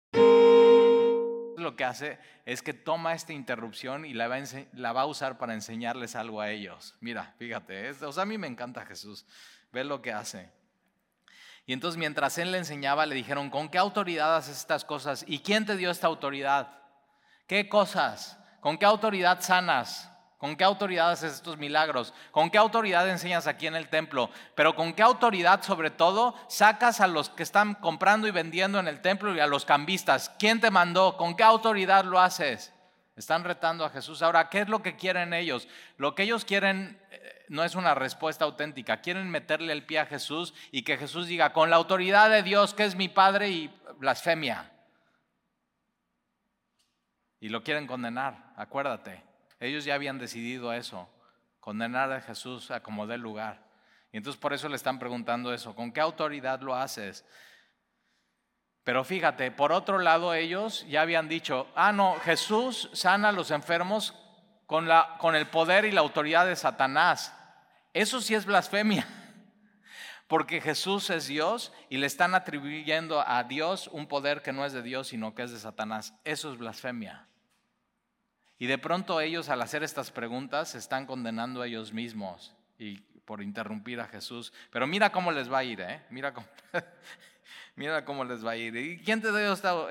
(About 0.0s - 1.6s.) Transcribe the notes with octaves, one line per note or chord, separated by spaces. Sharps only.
G#3 C4 A#4